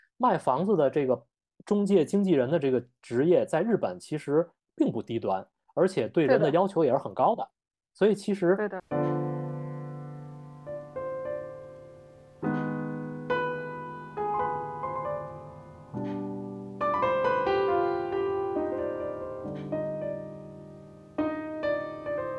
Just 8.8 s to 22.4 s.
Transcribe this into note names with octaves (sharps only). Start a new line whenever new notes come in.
D3 F3 B3 D5
D5
C5
D5
D#3 G#3 B3 D#4
B4 B5
G#4 G#5
C6
B4 B5
C5 C6
C6
D5 D6
B2 G3 D4
D5 D6
B5
C5 C6
B4 B5
G4 G5
F4 F5
G4 G5
D#4 D#5
C5
D5
D5
C5
D3 G3 C4 D#4 D5
D#4 D#5
D5
D#4 D#5
D5
D5
C5